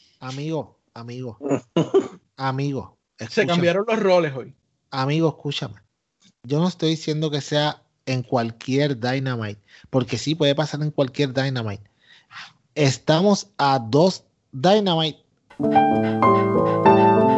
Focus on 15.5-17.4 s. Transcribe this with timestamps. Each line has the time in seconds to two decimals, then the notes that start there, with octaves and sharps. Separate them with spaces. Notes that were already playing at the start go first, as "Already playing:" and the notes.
15.59 D3 A3
15.75 G5
15.91 A2 A3
16.22 A2 G3 C6
16.54 A2 E3 A3
16.85 A2 G3 A5
17.16 C3 A3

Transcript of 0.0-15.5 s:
amigo, amigo, amigo. Se cambiaron los roles hoy. Amigo, escúchame. Yo no estoy diciendo que sea en cualquier Dynamite, porque sí puede pasar en cualquier Dynamite. Estamos a dos Dynamite